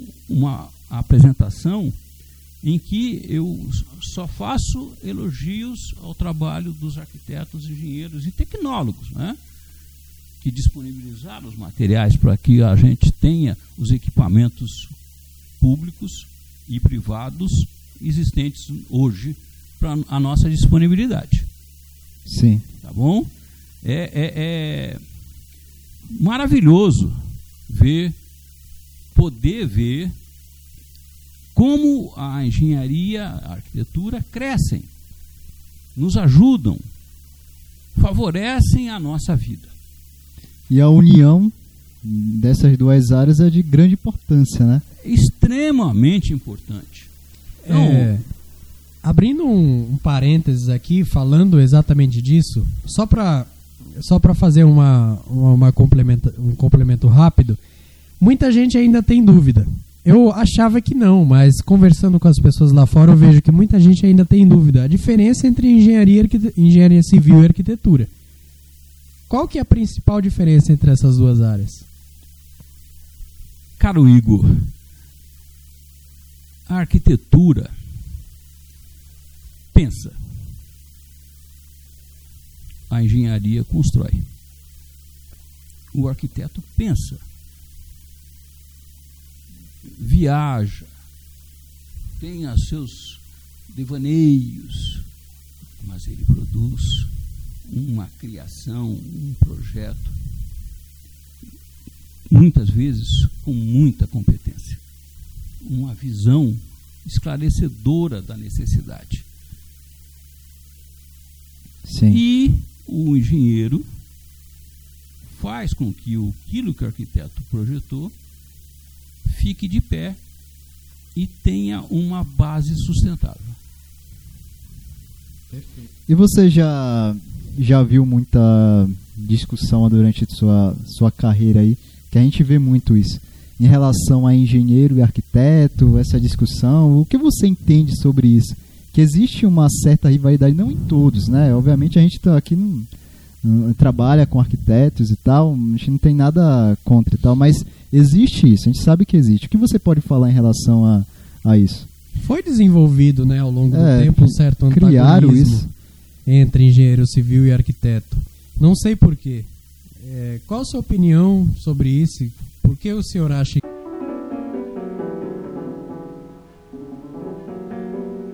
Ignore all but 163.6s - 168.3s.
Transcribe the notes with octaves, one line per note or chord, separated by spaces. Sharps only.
D4 F#4
E4
F#4
C#4 E4
B3 D4
A#3 C#4
G3 B3
F#3 A#3
E3 G3
D3 F#3
D3 F#3
C#3 E3
C#3
D3
C#3 E3
C#3
D3
C#3
D3
C#3 E3
F#3
E3 G3
F#3 A#3
F#3 A#3
G3 B3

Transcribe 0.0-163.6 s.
uma apresentação em que eu só faço elogios ao trabalho dos arquitetos, engenheiros e tecnólogos, né? que disponibilizaram os materiais para que a gente tenha os equipamentos públicos e privados existentes hoje para a nossa disponibilidade. Sim. Tá bom? É, é, é maravilhoso ver, poder ver como a engenharia, a arquitetura crescem, nos ajudam, favorecem a nossa vida. E a união dessas duas áreas é de grande importância, né? Extremamente importante. Então, é, abrindo um, um, parênteses aqui, falando exatamente disso, só para só para fazer uma, uma, uma complementa, um complemento rápido, muita gente ainda tem dúvida. Eu achava que não, mas conversando com as pessoas lá fora, eu vejo que muita gente ainda tem dúvida. A diferença entre engenharia, engenharia civil e arquitetura. Qual que é a principal diferença entre essas duas áreas? Caro Igor, a arquitetura pensa, a engenharia constrói. O arquiteto pensa, viaja, tem os seus devaneios, mas ele produz uma criação, um projeto, muitas vezes com muita competência, uma visão esclarecedora da necessidade. Sim. E o engenheiro faz com que aquilo que o arquiteto projetou fique de pé e tenha uma base sustentável. E você já já viu muita discussão durante sua sua carreira aí, que a gente vê muito isso em relação a engenheiro e arquiteto, essa discussão. O que você entende sobre isso? Que existe uma certa rivalidade, não em todos, né? Obviamente a gente tá aqui não, trabalha com arquitetos e tal, a gente não tem nada contra e tal, mas existe isso, a gente sabe que existe. O que você pode falar em relação a, a isso? Foi desenvolvido, né, ao longo É, do tempo um certo antagonismo isso. entre engenheiro civil e arquiteto. Não sei porquê. É, qual a sua opinião sobre isso? Por que o senhor acha